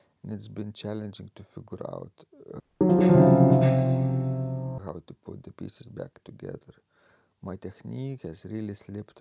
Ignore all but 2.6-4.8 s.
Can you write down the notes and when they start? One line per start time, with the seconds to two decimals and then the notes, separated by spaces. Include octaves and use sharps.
2.81 F#3
2.89 F3
2.99 F#3
3.09 F3
3.14 C3
3.19 C#3
3.50 C3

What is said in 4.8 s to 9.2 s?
how to put the pieces back together. My technique has really slipped